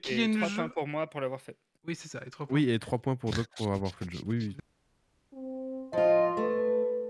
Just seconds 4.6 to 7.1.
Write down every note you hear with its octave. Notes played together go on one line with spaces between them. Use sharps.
C4
F3 F4 D#5
A3 B4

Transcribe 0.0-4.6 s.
qui Et gagne le 3 jeu points pour moi pour l'avoir fait. Oui, c'est ça, et trois points. Oui, et 3 points pour Doc pour avoir fait le jeu. Oui, oui.